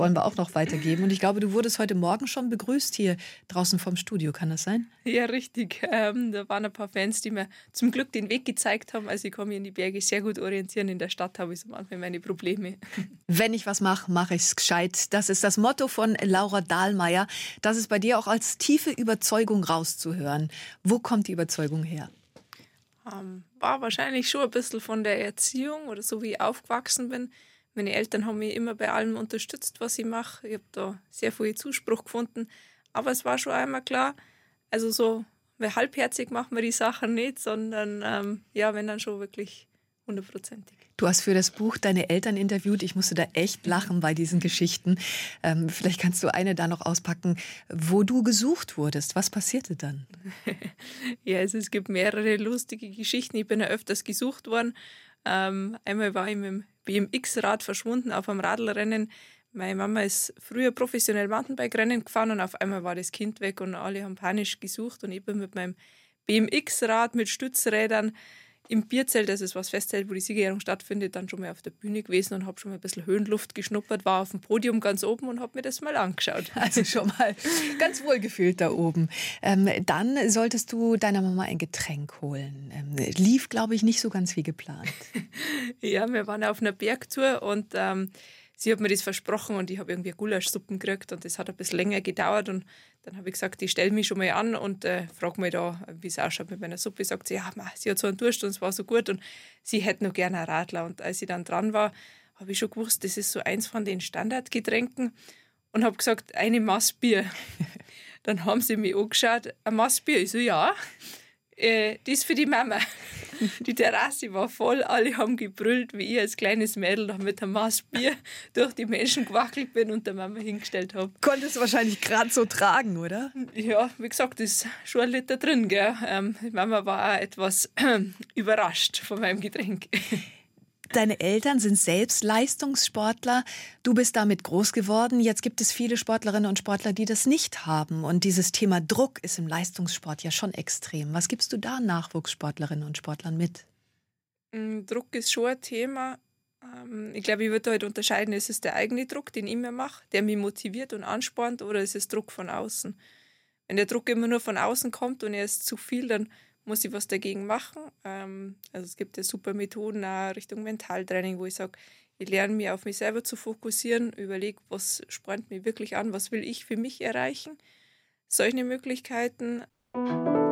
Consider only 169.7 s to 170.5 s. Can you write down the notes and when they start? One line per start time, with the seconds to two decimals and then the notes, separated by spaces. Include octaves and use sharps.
169.94 B3
170.10 E3
170.26 D4 E4
170.35 A4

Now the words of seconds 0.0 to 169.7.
wollen wir auch noch weitergeben. Und ich glaube, du wurdest heute Morgen schon begrüßt hier draußen vom Studio. Kann das sein? Ja, richtig. Ähm, da waren ein paar Fans, die mir zum Glück den Weg gezeigt haben. Also ich kann mich in die Berge sehr gut orientieren. In der Stadt habe ich so manchmal meine Probleme. Wenn ich was mache, mache ich es gescheit. Das ist das Motto von Laura Dahlmeier. Das ist bei dir auch als tiefe Überzeugung rauszuhören. Wo kommt die Überzeugung her? Ähm, war wahrscheinlich schon ein bisschen von der Erziehung oder so, wie ich aufgewachsen bin meine Eltern haben mich immer bei allem unterstützt, was ich mache. Ich habe da sehr viel Zuspruch gefunden. Aber es war schon einmal klar, also so weil halbherzig machen wir die Sachen nicht, sondern ähm, ja, wenn dann schon wirklich hundertprozentig. Du hast für das Buch deine Eltern interviewt. Ich musste da echt lachen bei diesen Geschichten. Ähm, vielleicht kannst du eine da noch auspacken, wo du gesucht wurdest. Was passierte dann? ja, also es gibt mehrere lustige Geschichten. Ich bin ja öfters gesucht worden. Ähm, einmal war ich mit dem BMX-Rad verschwunden auf einem Radlrennen. Meine Mama ist früher professionell Mountainbike-Rennen gefahren und auf einmal war das Kind weg und alle haben panisch gesucht und ich bin mit meinem BMX-Rad mit Stützrädern im Bierzelt, das ist was Festzelt, wo die Siegerehrung stattfindet, dann schon mal auf der Bühne gewesen und habe schon mal ein bisschen Höhenluft geschnuppert, war auf dem Podium ganz oben und habe mir das mal angeschaut. Also schon mal ganz wohl gefühlt da oben. Ähm, dann solltest du deiner Mama ein Getränk holen. Ähm, lief, glaube ich, nicht so ganz wie geplant. ja, wir waren auf einer Bergtour und ähm, sie hat mir das versprochen und ich habe irgendwie Gulaschsuppen gekriegt und das hat ein bisschen länger gedauert und dann habe ich gesagt, ich stelle mich schon mal an und äh, frage mal da, wie es ausschaut mit meiner Suppe. Sagt sie, ja, ma, sie hat so einen Durst und es war so gut und sie hätte noch gerne einen Radler. Und als ich dann dran war, habe ich schon gewusst, das ist so eins von den Standardgetränken und habe gesagt, eine Massbier. dann haben sie mich angeschaut, ein Massbier. Ich so, ja äh, das für die Mama. Die Terrasse war voll, alle haben gebrüllt, wie ich als kleines Mädel noch mit einem Maß Bier durch die Menschen gewackelt bin und der Mama hingestellt habe. Konntest du wahrscheinlich gerade so tragen, oder? Ja, wie gesagt, ist schon ein Liter drin. Gell? Ähm, die Mama war auch etwas äh, überrascht von meinem Getränk. Deine Eltern sind selbst Leistungssportler. Du bist damit groß geworden. Jetzt gibt es viele Sportlerinnen und Sportler, die das nicht haben. Und dieses Thema Druck ist im Leistungssport ja schon extrem. Was gibst du da Nachwuchssportlerinnen und Sportlern mit? Mm, Druck ist schon ein Thema. Ähm, ich glaube, ich würde heute unterscheiden, ist es der eigene Druck, den ich mir mache, der mich motiviert und anspornt, oder ist es Druck von außen? Wenn der Druck immer nur von außen kommt und er ist zu viel, dann muss ich was dagegen machen. Ähm, also es gibt ja super Methoden auch Richtung Mentaltraining, wo ich sage, ich lerne mich auf mich selber zu fokussieren, überlege, was spornt mich wirklich an, was will ich für mich erreichen. Solche Möglichkeiten,